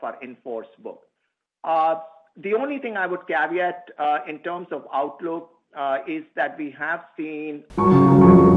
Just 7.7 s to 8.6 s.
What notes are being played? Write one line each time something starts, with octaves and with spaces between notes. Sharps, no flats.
F#3 C#6
C#3
F#3
F2 C#6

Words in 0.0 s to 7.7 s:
our in-force book. Uh, the only thing I would caveat uh, in terms of outlook uh, is that we have seen